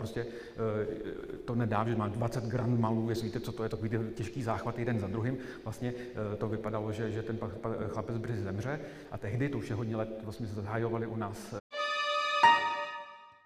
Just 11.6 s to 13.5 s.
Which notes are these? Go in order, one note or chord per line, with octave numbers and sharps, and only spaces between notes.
D5 D#6
A#5